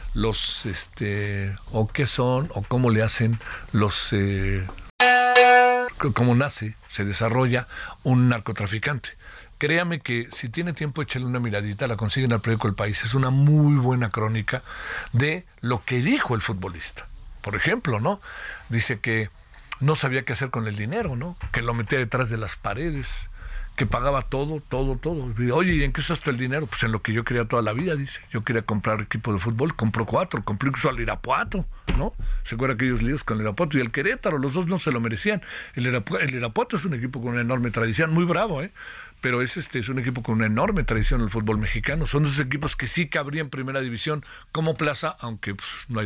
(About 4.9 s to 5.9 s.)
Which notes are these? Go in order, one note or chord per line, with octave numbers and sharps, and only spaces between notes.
B3
B3